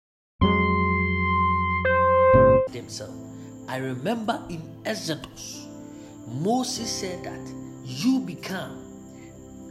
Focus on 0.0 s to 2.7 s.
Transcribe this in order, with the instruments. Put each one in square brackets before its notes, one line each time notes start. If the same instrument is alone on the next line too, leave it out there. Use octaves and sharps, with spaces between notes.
[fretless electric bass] F2 F#3 G#3 [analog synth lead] C6
[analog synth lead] C5
[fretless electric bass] G1 A2 C3